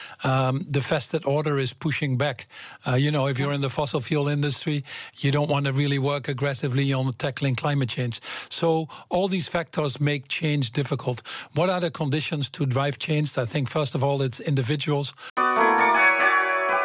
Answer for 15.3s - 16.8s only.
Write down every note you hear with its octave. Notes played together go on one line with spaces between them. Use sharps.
B3 F#4 D5
A3 A#3 E4
A#4 D5 A5 C#6
C#5 E5 F#5 G#5
F#4 C#5 D5 E5
G4 B4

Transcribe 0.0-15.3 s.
Um, the vested order is pushing back. Uh, you know, if you're in the fossil fuel industry, you don't want to really work aggressively aggressively on tackling climate change. So all these factors make change difficult. What are the conditions to drive change? I think first of all, it's individuals